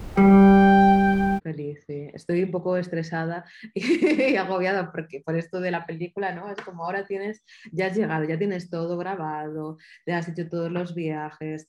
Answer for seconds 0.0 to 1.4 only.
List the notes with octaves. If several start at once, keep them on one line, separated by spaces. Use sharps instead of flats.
G3 G5